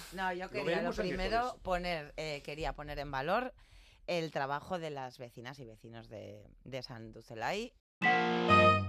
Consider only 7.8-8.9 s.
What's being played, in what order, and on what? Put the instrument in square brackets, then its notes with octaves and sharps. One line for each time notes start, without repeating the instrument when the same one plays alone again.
[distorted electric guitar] F3 A#3 [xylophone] F#5 B6 E7
[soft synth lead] G2 [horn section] D#5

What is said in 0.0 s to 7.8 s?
No, yo quería lo, primero poner, eh, quería poner en valor el trabajo de las vecinas y vecinos de, de San Ducelay.